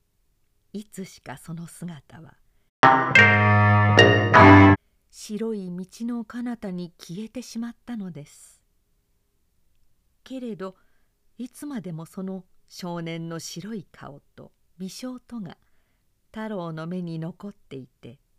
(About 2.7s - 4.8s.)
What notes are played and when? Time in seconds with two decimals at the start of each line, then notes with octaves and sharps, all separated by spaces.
2.83 C3 E3
3.15 G#2 A#4 C5
3.98 A#1 A#5
4.34 G2 B2 E3 G#3 E4